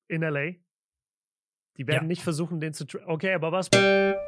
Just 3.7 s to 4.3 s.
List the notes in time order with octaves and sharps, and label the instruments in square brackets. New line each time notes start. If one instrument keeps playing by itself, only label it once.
[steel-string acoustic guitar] G3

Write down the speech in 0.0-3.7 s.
in LA? Die werden ja. nicht versuchen, den zu. Okay, aber was